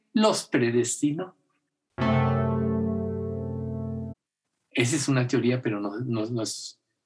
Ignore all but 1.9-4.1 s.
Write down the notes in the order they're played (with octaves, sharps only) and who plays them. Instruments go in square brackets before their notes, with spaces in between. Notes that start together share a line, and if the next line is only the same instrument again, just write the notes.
[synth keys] F#2 C3 A3